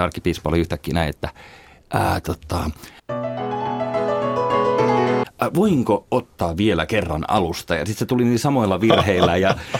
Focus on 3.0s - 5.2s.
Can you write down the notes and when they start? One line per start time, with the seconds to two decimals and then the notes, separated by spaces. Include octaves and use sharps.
3.09 B2 D5
3.23 E5
3.37 G#3 B3 F#5
3.51 G#5
3.60 A5
3.65 B2 G#5
3.80 E5
3.94 G#3 B3 E5
4.08 D5
4.21 B2 C#5
4.36 B4
4.50 G#3 B3 C#5
4.65 B4
4.78 B2 A4
4.88 G#4
4.97 F#4
5.06 G#3 B3